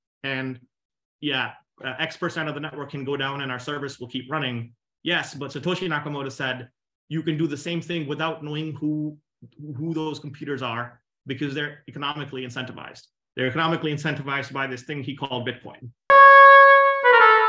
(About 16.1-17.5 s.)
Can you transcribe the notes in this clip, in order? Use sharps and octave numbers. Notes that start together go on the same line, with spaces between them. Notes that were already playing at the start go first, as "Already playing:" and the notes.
Already playing: C#5
B4
A#4
A4